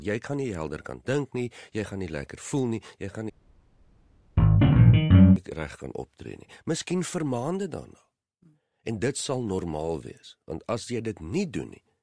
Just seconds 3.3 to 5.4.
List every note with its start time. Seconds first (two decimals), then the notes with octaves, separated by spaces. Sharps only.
4.37 G#1
4.61 F1 D3 C4 D4
4.75 A#1 G#2 E3
4.93 D#3
5.10 F#2 G3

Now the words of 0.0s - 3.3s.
Jy kan nie helder kan dink nie, jy gaan nie lekker voel nie, jy gaan